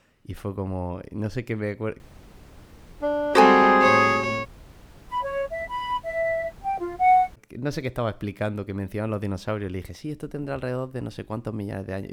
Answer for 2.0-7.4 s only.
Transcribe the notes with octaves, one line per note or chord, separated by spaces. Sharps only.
D4
G3 G#3 C4 F#4 G#4 A4 C5 G#5
A2 C#5
B5
C#5
E5
B5
E5
G5
F4
F#5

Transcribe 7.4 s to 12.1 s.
no sé qué estaba explicando, que mencionaban los dinosaurios. Le dije, sí, esto tendrá alrededor de no sé cuántos millones de años.